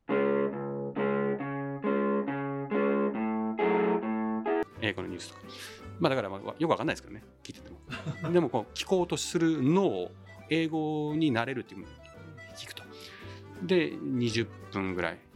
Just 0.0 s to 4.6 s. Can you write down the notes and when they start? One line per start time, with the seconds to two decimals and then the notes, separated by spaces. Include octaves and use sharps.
0.09 C#3 G#3 C#4
0.53 C#2
0.96 C#3 G#3 C#4
1.40 C#3
1.84 G#3 C#4
2.28 C#3
2.71 G#3 C#4
3.15 A2
3.59 F#3 A3 E4 G#4
4.03 A2
4.46 E4 G#4